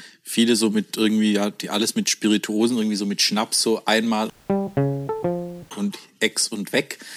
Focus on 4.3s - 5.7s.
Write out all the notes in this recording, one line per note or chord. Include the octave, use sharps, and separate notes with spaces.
G3
C#3
A4
F3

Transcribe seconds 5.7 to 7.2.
und ex und weg.